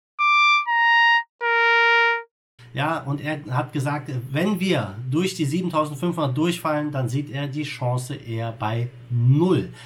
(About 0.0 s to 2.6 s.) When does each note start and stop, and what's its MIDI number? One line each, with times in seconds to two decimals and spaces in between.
0.20 0.62 86
0.68 1.18 82
1.43 2.20 70